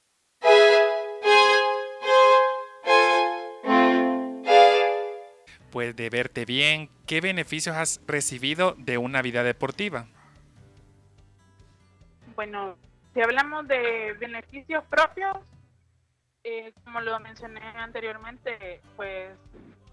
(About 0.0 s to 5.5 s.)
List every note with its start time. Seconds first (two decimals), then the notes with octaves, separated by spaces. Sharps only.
0.44 G#4 B4 E5 G#5
1.24 G#4 C5 G#5
2.05 G#4 C5 G#5
2.85 F4 A4 C5 G#5
3.65 A3 C4 F4
4.46 G#4 B4 D5 F5 A5